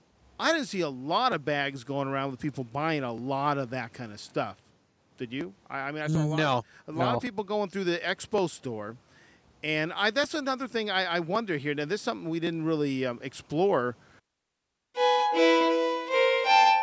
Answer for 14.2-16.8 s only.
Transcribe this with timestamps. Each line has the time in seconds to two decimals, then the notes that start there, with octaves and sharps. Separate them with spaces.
14.96 B4 G#5
15.34 E4 B4
15.69 B4
16.10 A#4 C5
16.46 G5 A5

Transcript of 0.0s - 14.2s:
I didn't see a lot of bags going around with people buying a lot of that kind of stuff. Did you? I, I mean, I saw a lot, No, a lot no. of people going through the expo store, and I that's another thing I, I wonder here. Now, this is something we didn't really um, explore